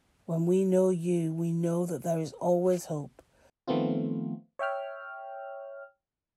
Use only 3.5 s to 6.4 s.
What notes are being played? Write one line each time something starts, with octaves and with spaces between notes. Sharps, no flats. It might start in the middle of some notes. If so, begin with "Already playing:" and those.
D#3 F3 A3 B3 C4 F4
C#5 E5 G5 F6